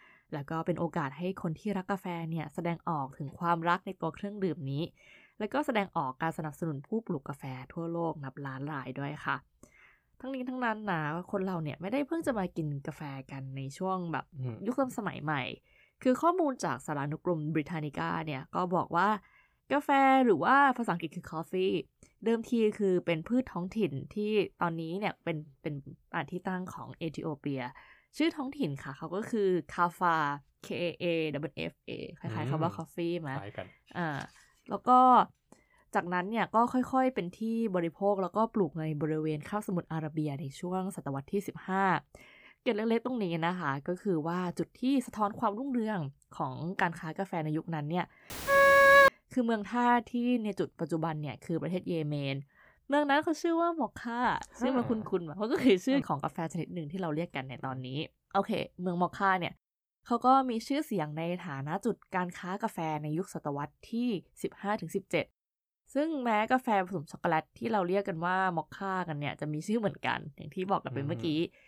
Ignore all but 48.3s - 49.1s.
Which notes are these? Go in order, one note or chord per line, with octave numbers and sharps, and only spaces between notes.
C#5